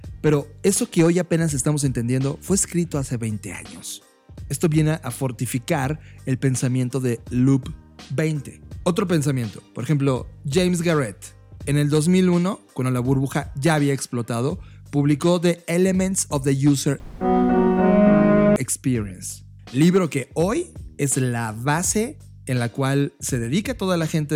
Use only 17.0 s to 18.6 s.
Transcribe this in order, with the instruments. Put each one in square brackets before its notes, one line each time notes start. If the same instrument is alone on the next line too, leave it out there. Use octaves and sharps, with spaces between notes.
[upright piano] F#3 F#4 [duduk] B3
[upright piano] F#3 F#4 [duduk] A#3
[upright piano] F#3 F#4 [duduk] G#3
[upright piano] D#3 D#4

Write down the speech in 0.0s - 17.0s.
pero eso que hoy apenas estamos entendiendo fue escrito hace 20 años. Esto viene a fortificar el pensamiento de Loop 20. Otro pensamiento, por ejemplo, James Garrett. En el 2001, cuando la burbuja ya había explotado, publicó The Elements of the User